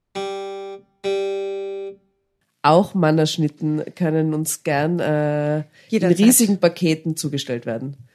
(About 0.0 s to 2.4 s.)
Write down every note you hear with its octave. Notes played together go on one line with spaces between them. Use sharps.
G3
G3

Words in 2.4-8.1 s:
Auch Mannerschnitten können uns gern äh, in riesigen Paketen zugestellt werden.